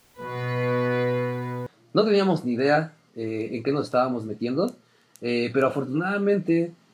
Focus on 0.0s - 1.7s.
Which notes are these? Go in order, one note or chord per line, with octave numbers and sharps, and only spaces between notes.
B2 B4